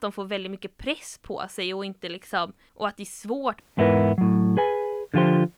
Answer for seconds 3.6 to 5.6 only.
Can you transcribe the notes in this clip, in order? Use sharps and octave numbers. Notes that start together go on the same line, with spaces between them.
E2 G#2 B3 E4 A#4 B4
A2 F#3
G#4 B4 G#5
D3 F3 F4 G4 C5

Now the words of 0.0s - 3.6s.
de får väldigt mycket press på sig och inte liksom, och att det är svårt